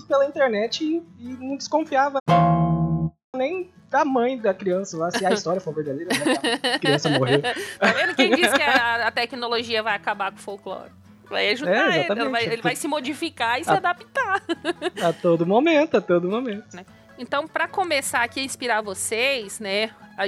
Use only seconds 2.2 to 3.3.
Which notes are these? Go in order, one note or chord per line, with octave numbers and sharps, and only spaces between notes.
D#2 E3 C5 C#5 F5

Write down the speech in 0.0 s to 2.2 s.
pela internet e, e, não desconfiava